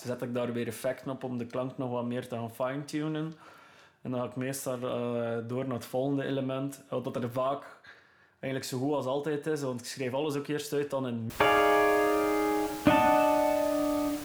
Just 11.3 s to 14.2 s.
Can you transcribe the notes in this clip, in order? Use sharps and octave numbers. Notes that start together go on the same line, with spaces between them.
D#4 G#4 C#5 D5 F5
D4 D#5 F#5 A5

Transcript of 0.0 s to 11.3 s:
Zet ik daar weer effecten op om de klank nog wat meer te gaan fine-tunen. En dan ga ik meestal eh, door naar het volgende element. Wat er vaak eigenlijk zo goed als altijd is, want ik schrijf alles ook eerst uit dan in